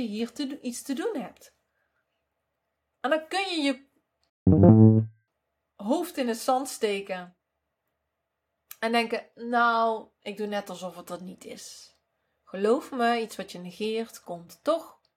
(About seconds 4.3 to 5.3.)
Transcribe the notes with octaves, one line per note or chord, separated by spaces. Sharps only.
F#2
D#3
G2
F3
A2